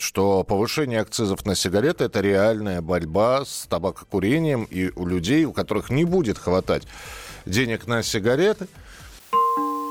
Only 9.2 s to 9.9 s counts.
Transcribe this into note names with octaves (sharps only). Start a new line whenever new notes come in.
A#4 C6
D4